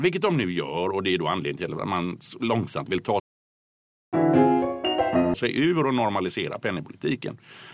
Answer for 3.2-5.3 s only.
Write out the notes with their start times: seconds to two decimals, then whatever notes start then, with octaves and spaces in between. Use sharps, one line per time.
4.13 D3 E3 E4 F#4
4.33 C4 F4 G#4
4.62 C#5
4.84 D#4 F#4 F7
4.98 C5 E5 G5
5.13 F2 F3 D#5